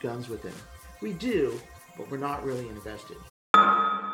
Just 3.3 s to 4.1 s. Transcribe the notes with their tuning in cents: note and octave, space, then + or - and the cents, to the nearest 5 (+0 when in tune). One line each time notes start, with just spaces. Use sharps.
D#6 +25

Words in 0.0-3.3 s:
guns with him. We do, but we're not really invested.